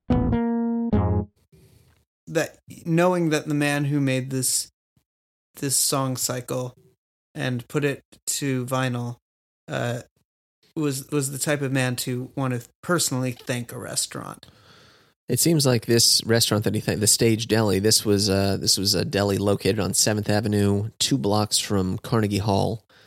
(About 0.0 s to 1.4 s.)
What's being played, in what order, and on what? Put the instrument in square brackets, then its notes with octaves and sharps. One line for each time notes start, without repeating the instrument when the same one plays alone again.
[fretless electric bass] D#1 A1 A#2 B3
A#3
F2 G#2 G#3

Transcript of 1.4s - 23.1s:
that knowing that the man who made this this song cycle and put it to vinyl uh was was the type of man to want to personally thank a restaurant. It seems like this restaurant that he thanked, the Stage Deli, this was uh, this was a deli located on Seventh Avenue, two blocks from Carnegie Hall,